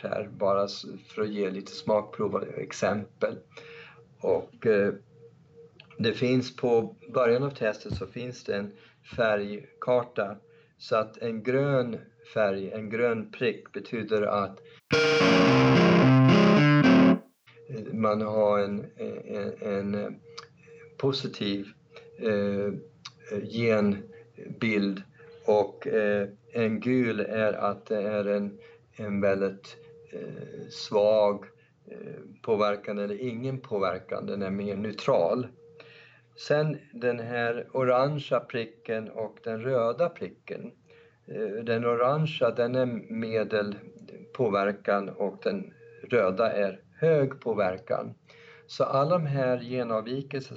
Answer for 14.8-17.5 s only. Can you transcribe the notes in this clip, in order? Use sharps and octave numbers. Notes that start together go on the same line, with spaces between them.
D3 A#4
F3 A3 C#4
C3
F3 G#3
C3
F3 G#3
D3
F#3 A3 C4